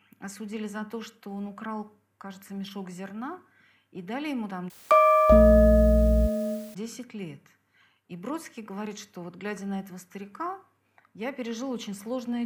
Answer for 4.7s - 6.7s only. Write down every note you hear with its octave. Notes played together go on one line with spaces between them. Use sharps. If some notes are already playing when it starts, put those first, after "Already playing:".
D#5 D6
A#1 A3 D#5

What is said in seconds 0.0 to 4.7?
осудили за то, что он украл, кажется, мешок зерна, и дали ему там